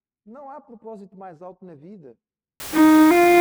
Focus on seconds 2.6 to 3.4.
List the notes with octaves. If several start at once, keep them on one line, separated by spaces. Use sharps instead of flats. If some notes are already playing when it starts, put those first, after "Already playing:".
D#4
F4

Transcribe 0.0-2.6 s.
Não há propósito mais alto na vida.